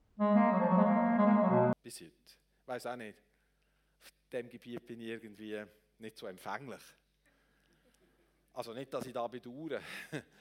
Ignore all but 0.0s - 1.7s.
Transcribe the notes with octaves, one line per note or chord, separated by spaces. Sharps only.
G#3
A#3
F#3
F3
F#3
G#3
A#3
G#3
A#3
G#3
F#3
B2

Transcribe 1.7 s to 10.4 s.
Bis heute. Ich weiß auch nicht. Diesem Gebiet bin ich irgendwie nicht so empfänglich. Also nicht, dass ich da bedauere.